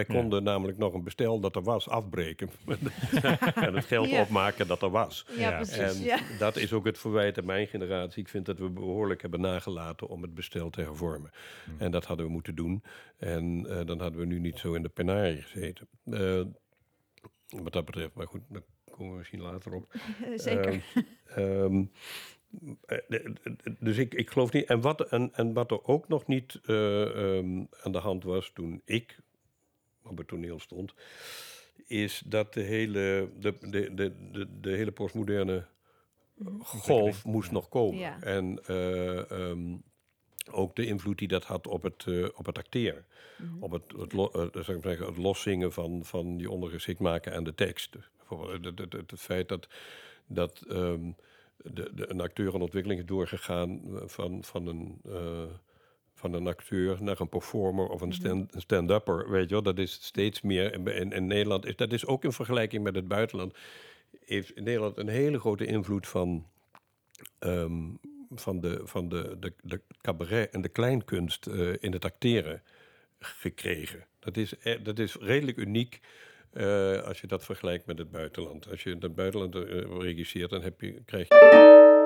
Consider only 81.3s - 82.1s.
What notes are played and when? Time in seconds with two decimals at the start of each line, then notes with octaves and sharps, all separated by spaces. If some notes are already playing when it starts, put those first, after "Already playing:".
81.31 D5
81.42 A4
81.52 D#4